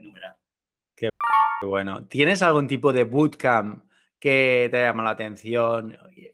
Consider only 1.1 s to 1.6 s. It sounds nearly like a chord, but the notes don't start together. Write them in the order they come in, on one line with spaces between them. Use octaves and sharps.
D6 A#5 F6 A5 C#6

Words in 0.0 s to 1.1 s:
enumerar. Qué